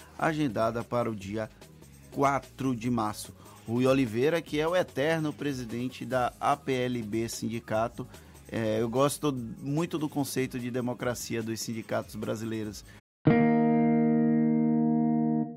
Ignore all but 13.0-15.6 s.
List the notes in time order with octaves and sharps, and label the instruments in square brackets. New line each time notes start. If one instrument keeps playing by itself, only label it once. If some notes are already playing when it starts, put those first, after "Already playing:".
[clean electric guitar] D#3 A#3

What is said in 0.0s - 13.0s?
agendada para o dia 4 de março. Rui Oliveira, que é o eterno presidente da APLB Sindicato, é, eu gosto muito do conceito de democracia dos sindicatos brasileiros.